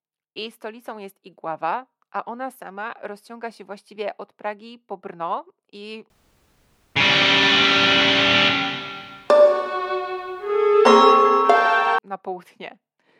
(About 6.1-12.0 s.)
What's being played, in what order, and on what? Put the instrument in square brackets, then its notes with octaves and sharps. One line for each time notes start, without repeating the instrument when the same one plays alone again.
[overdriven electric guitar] C#3 G3
[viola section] F#4 [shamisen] D5
[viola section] G#4 A4
[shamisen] A#3 C4 [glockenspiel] A#5 C#6 E6
[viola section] A#4 G5 A5 [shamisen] F5